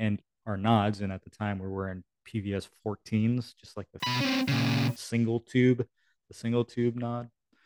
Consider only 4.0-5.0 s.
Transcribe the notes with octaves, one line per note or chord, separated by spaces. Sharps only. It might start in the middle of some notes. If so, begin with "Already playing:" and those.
B2 B5
C4 C#4
A#2 C#3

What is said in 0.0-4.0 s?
And our nods, and at the time we were in PVS 14s, just like the